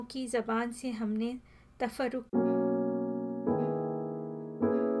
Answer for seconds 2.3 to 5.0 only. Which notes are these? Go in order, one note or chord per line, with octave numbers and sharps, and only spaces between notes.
B2 F#3 A#3 C#4
D#3 A#3 E4 G#4 B4
A#3 C#4 E4 G#4 B4